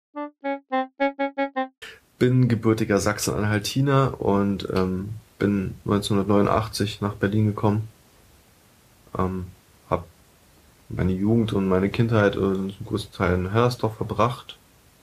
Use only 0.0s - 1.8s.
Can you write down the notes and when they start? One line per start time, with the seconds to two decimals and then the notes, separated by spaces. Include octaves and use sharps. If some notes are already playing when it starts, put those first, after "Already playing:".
0.16 D4
0.45 C#4
0.72 C4
1.01 C#4
1.19 C#4
1.38 C#4
1.56 C4